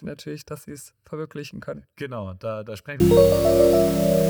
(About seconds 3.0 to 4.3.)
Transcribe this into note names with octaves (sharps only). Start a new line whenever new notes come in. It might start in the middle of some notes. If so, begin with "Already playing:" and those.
Already playing: A1 G2 E3 G3 C#4 F4
A#4
C#5
D5
E5
D5
E5